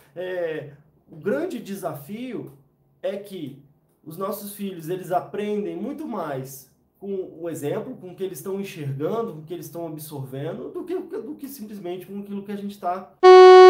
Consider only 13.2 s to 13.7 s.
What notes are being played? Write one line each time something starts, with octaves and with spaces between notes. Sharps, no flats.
F#4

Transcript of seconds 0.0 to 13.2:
é, o grande desafio é que os nossos filhos, eles aprendem muito mais com o exemplo, com o que eles estão enxergando, com o que eles estão absorvendo, do que, do que simplesmente com aquilo que a gente está